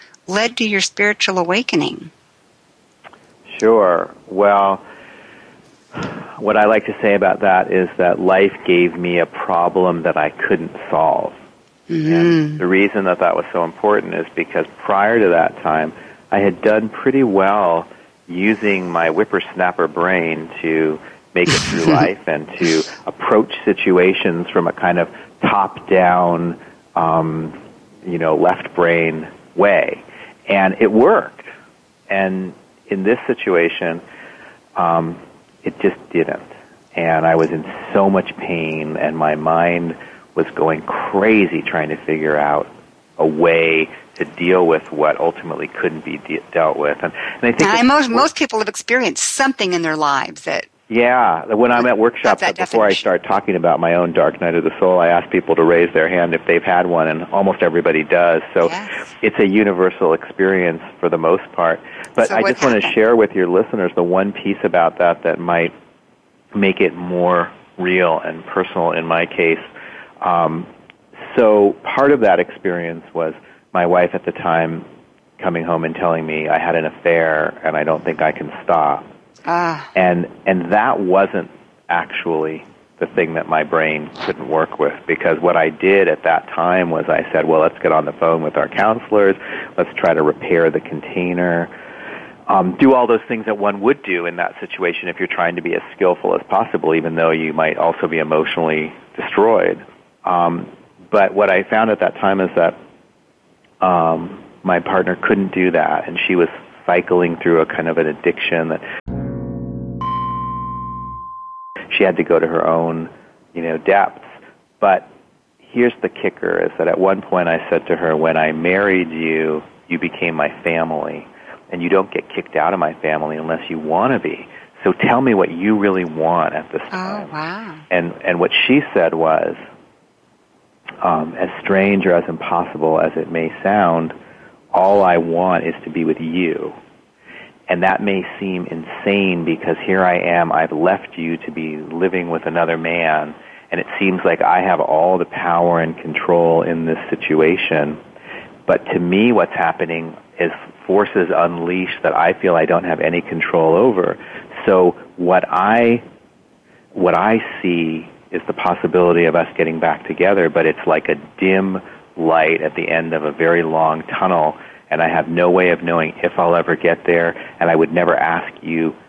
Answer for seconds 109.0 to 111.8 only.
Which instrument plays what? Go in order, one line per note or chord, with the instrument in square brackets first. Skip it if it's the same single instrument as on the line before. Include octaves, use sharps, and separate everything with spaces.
[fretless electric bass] B1 A#2 C#3
[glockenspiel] C6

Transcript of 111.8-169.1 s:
she had to go to her own, you know, depths. But here's the kicker: is that at one point I said to her, "When I married you, you became my family, and you don't get kicked out of my family unless you want to be." So tell me what you really want at this oh, time. Oh, wow. And and what she said was, um, as strange or as impossible as it may sound, all I want is to be with you. And that may seem insane because here I am, I've left you to be living with another man, and it seems like I have all the power and control in this situation. But to me, what's happening is forces unleashed that I feel I don't have any control over. So what I, what I see is the possibility of us getting back together, but it's like a dim light at the end of a very long tunnel, and I have no way of knowing if I'll ever get there, and I would never ask you